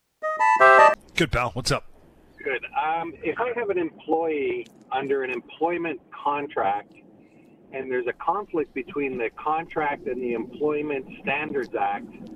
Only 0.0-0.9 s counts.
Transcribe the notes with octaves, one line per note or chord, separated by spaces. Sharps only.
D#5
A5 B5
G4 C5 E5
D5 D#5 A5